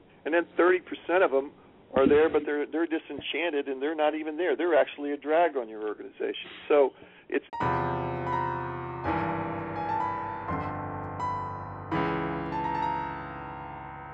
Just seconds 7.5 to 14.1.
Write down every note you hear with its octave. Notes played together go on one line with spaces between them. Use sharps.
A#5
E2 C3 F3 B5
B5
A#5
G#1 G2 E3 G#5
G#5
A5
B5
G1 F2 D3 C6
B5
C#2 C#3 E3 B5
A5
A#5
A5
A#5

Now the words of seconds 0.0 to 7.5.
And then 30% of them are there, but they're they're disenchanted and they're not even there. They're actually a drag on your organization. So it's